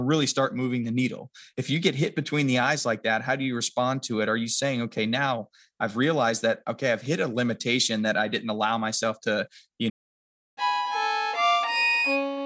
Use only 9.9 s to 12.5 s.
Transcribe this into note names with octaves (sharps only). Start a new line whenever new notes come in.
G#5 B5
A4 G#5
F5 D6
A#5 D#7
C#4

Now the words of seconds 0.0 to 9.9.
really start moving the needle. If you get hit between the eyes like that how do you respond to it? Are you saying okay now i've realized that okay i've hit a limitation that i didn't allow myself to you